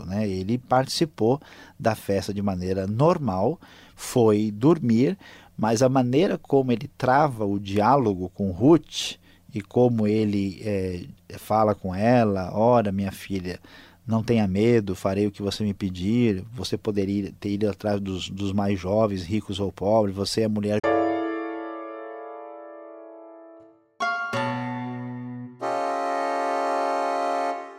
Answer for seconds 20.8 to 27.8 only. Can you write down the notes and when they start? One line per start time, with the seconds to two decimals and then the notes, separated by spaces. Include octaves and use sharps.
20.83 E4 G#4 A4 C#5 D5 F5
24.00 F5 C#6
24.33 B2 C#5 A5
25.62 C#4 F4 G4 A4 D#5